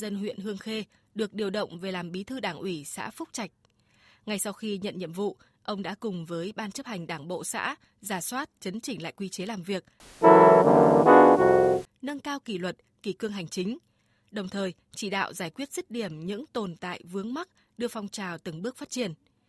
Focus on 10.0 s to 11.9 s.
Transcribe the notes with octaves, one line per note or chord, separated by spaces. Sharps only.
C#2 E3 F#3 E4 A4 A#4
F#2 D3 E3 G3 A#3
D#3 B3 D4 F4 F#4 G#4
C2 F2 F#4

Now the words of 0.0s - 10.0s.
dân huyện Hương Khê, được điều động về làm bí thư đảng ủy xã Phúc Trạch. Ngay sau khi nhận nhiệm vụ, ông đã cùng với Ban chấp hành Đảng bộ xã giả soát, chấn chỉnh lại quy chế làm việc,